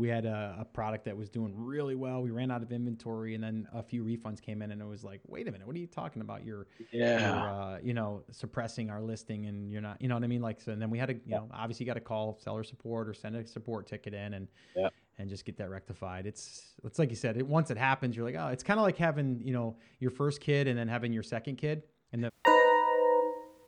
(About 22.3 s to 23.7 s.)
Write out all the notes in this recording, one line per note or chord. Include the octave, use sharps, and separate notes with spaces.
D#4 B4 C5 A#5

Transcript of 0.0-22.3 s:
We had a, a product that was doing really well. We ran out of inventory, and then a few refunds came in, and it was like, wait a minute, what are you talking about? You're, Yeah. you're uh, you know, suppressing our listing, and you're not, you know what I mean? Like, so and then we had to, you know, obviously got to call seller support or send a support ticket in, and Yeah. and just get that rectified. It's it's like you said, it, once it happens, you're like, oh, it's kind of like having you know your first kid and then having your second kid, and the